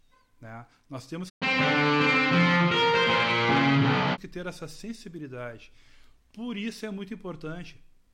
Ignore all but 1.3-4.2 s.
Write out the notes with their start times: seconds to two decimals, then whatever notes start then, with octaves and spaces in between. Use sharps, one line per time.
1.43 C4
1.60 D3
2.01 C4
2.32 F3
2.71 A#4
2.95 C5
3.07 A#2
3.49 C#3
3.81 B1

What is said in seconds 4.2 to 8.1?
que ter essa sensibilidade. Por isso é muito importante